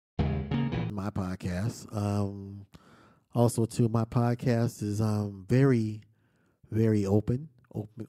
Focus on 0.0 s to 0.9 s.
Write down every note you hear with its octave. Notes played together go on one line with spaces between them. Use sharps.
D#2 C#3 G#3
C#3 A#3
A#1 A#2 E3